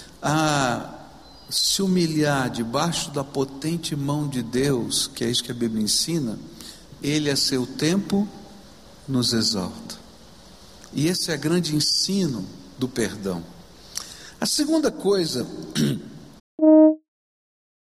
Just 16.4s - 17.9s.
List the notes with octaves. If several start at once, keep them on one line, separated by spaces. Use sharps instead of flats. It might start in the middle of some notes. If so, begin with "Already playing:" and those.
D#4